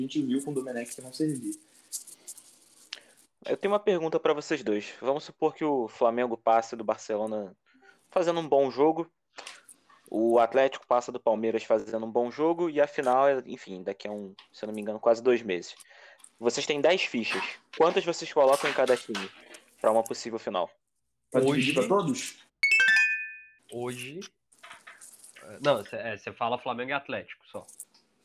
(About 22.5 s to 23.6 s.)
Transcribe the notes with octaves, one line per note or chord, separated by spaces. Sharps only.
C#7
E7
G6
A6
D#7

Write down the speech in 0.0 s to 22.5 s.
A gente viu com o Domenech que não servia. Eu tenho uma pergunta para vocês dois. Vamos supor que o Flamengo passe do Barcelona fazendo um bom jogo, o Atlético passa do Palmeiras fazendo um bom jogo e a final, enfim, daqui a um, se eu não me engano, quase dois meses. Vocês têm 10 fichas. Quantas vocês colocam em cada time para uma possível final? Pra hoje, para todos?